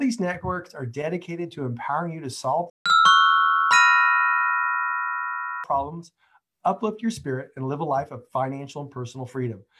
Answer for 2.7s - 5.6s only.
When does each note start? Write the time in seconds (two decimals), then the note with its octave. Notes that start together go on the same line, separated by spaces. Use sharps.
2.86 E6 F6
3.05 C#6 F#6
3.71 B5 F6 A#6 D#7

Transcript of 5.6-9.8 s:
problems, uplift your spirit, and live a life of financial and personal freedom.